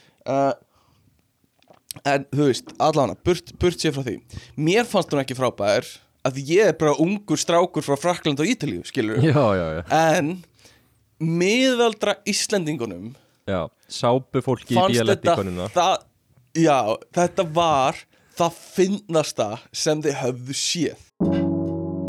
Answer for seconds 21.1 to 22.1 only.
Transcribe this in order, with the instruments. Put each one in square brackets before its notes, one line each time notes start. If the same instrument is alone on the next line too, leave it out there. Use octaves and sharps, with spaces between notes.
[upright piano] F#2 E3 C#4 E4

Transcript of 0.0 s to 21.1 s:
Uh, en þú veist, allavega burt, burt sér frá því. Mér fannst hún ekki frábær að ég er bara ungur strákur frá Frakland og Ítalíu, skilur Já, já, já, en miðaldra Íslendingunum já. Sápu fólki í bíalettikonuna já, þetta var það finnasta sem þið höfðu séð.